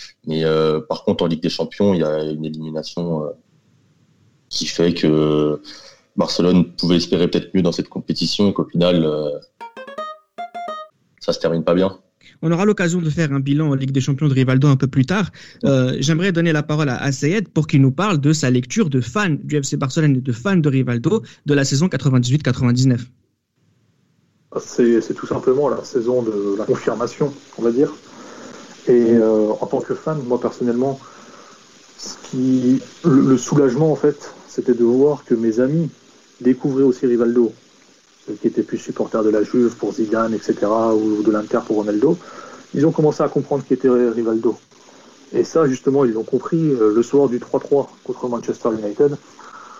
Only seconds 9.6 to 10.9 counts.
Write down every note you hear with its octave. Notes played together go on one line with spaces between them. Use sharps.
A#4
C5
C#5
D#5
F5
F5
D#5